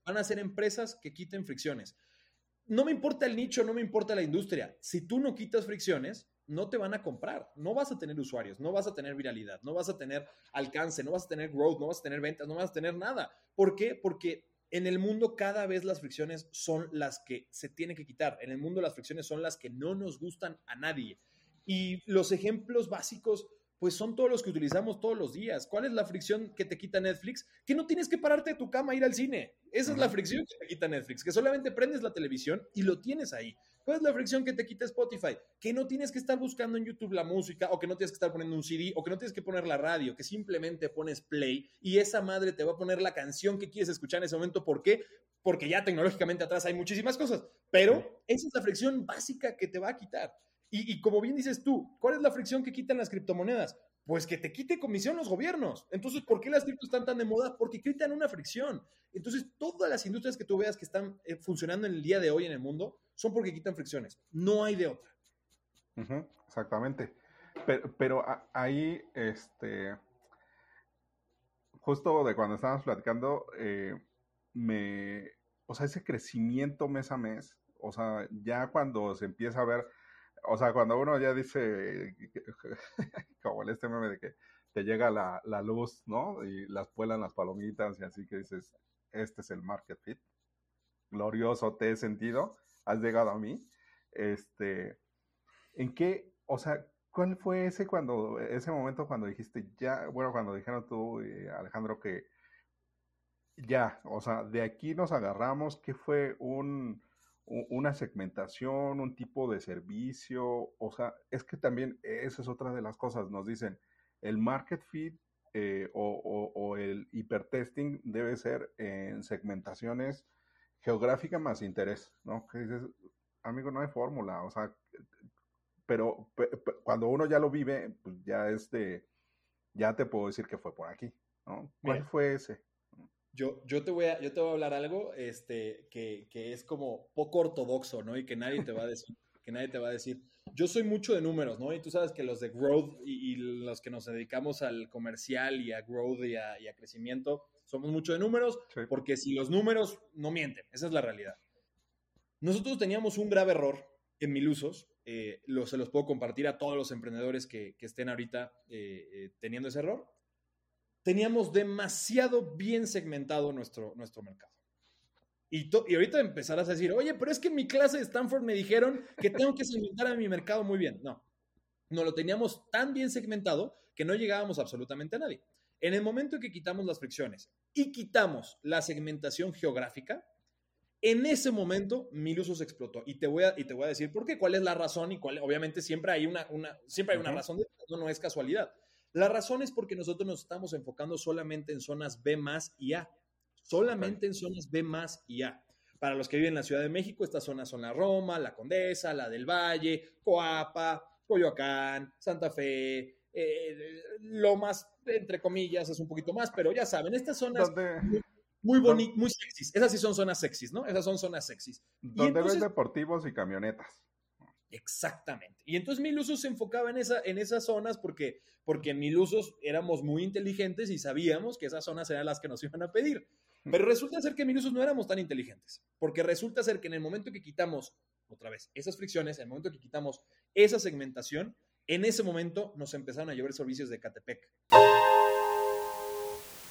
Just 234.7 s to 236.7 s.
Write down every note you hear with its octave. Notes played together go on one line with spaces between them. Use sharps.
G#4 C5 D#5 A5 A#5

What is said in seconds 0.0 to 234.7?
Van a ser empresas que quiten fricciones. No me importa el nicho, no me importa la industria. Si tú no quitas fricciones, no te van a comprar, no vas a tener usuarios, no vas a tener viralidad, no vas a tener alcance, no vas a tener growth, no vas a tener ventas, no vas a tener nada. ¿Por qué? Porque En el mundo cada vez las fricciones son las que se tienen que quitar. En el mundo las fricciones son las que no nos gustan a nadie. Y los ejemplos básicos pues son todos los que utilizamos todos los días. ¿Cuál es la fricción que te quita Netflix? Que no tienes que pararte de tu cama a ir al cine. Esa es la fricción que te quita Netflix, que solamente prendes la televisión y lo tienes ahí. ¿Cuál es la fricción que te quita Spotify? Que no tienes que estar buscando en YouTube la música o que no tienes que estar poniendo un CD o que no tienes que poner la radio, que simplemente pones play y esa madre te va a poner la canción que quieres escuchar en ese momento. ¿Por qué? Porque ya tecnológicamente atrás hay muchísimas cosas, pero esa es la fricción básica que te va a quitar. Y, como bien dices tú, ¿cuál es la fricción que quitan las criptomonedas? Pues que te quite comisión los gobiernos. Entonces, ¿por qué las criptos están tan de moda? Porque quitan una fricción. Entonces, todas las industrias que tú veas que están eh, funcionando en el día de hoy en el mundo son porque quitan fricciones. No hay de otra. exactamente. Pero, ahí, este, justo de cuando estábamos platicando, eh, me, o sea, ese crecimiento mes a mes, o sea, ya cuando se empieza a ver o sea, cuando uno ya dice, como este meme de que te llega la, luz, ¿no? Y las puelan las palomitas y así que dices, este es el market fit. Glorioso te he sentido, has llegado a mí. Este, ¿en qué, o sea, cuál fue ese cuando, ese momento cuando dijiste ya, bueno, cuando dijeron tú Alejandro que ya, o sea, de aquí nos agarramos, ¿qué fue un, una segmentación, un tipo de servicio, o sea, es que también esa es otra de las cosas, nos dicen, el market fit eh, o, el hipertesting debe ser en segmentaciones geográfica más interés, ¿no? Que dices, amigo, no hay fórmula, o sea, pero, cuando uno ya lo vive, pues ya es de, ya te puedo decir que fue por aquí, ¿no? ¿Cuál fue ese? Yo, yo, te voy a, yo te voy a hablar algo este, que, que, es como poco ortodoxo, ¿no? Y que nadie te va a decir, que nadie te va a decir. Yo soy mucho de números, ¿no? Y tú sabes que los de growth y, los que nos dedicamos al comercial y a growth y a, y a crecimiento, somos mucho de números, porque si los números no mienten, esa es la realidad. Nosotros teníamos un grave error en mil usos, eh, lo, se los puedo compartir a todos los emprendedores que, que estén ahorita eh, eh, teniendo ese error teníamos demasiado bien segmentado nuestro, nuestro mercado. Y, y, ahorita empezarás a decir, oye, pero es que en mi clase de Stanford me dijeron que tengo que segmentar a mi mercado muy bien. No, no lo teníamos tan bien segmentado que no llegábamos absolutamente a nadie. En el momento en que quitamos las fricciones y quitamos la segmentación geográfica, en ese momento mil usos explotó. Y te voy a, y te voy a decir por qué, cuál es la razón y cuál, obviamente siempre hay una, una siempre hay una razón, de, no, no es casualidad. La razón es porque nosotros nos estamos enfocando solamente en zonas B más y A. Solamente en zonas B más y A. Para los que viven en la Ciudad de México, estas zonas son la Roma, la Condesa, la del Valle, Coapa, Coyoacán, Santa Fe, eh, lo más, entre comillas, es un poquito más, pero ya saben, estas zonas muy, bonitas, muy sexys. Esas sí son zonas sexys, ¿no? Esas son zonas sexys. Donde ven deportivos y camionetas. Exactamente. Y entonces Milusos se enfocaba en, esa, en esas zonas porque, porque en Milusos éramos muy inteligentes y sabíamos que esas zonas eran las que nos iban a pedir. Pero resulta ser que Milusos no éramos tan inteligentes, porque resulta ser que en el momento que quitamos, otra vez, esas fricciones, en el momento que quitamos esa segmentación, en ese momento nos empezaron a llevar servicios de Catepec,